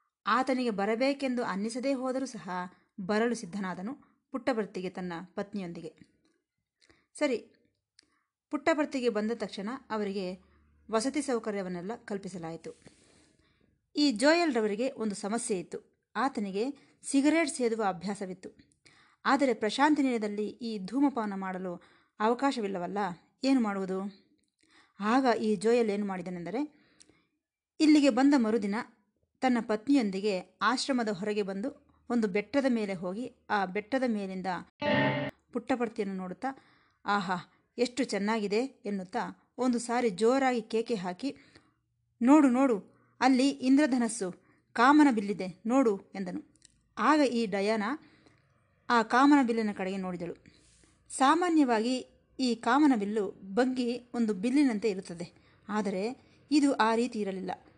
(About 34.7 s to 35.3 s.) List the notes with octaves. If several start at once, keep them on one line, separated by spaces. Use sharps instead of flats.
C#3 G#3 C4 D4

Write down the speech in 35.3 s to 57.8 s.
ಪುಟ್ಟಪರ್ತಿಯನ್ನು ನೋಡುತ್ತಾ, ಆಹಾ, ಎಷ್ಟು ಚೆನ್ನಾಗಿದೆ ಎನ್ನುತ್ತಾ ಒಂದು ಸಾರಿ ಜೋರಾಗಿ ಕೇಕೆ ಹಾಕಿ, ನೋಡು ನೋಡು, ಅಲ್ಲಿ ಇಂದ್ರಧನಸ್ಸು, ಕಾಮನ ಬಿಲ್ಲಿದೆ, ನೋಡು ಎಂದನು. ಆಗ ಈ ಡಯಾನ ಆ ಕಾಮನ ಬಿಲ್ಲಿನ ಕಡೆಗೆ ನೋಡಿದಳು. ಸಾಮಾನ್ಯವಾಗಿ ಈ ಕಾಮನ ಬಿಲ್ಲು ಬಗ್ಗಿ ಒಂದು ಬಿಲ್ಲಿನಂತೆ ಇರುತ್ತದೆ. ಆದರೆ ಇದು ಆ ರೀತಿ ಇರಲಿಲ್ಲ.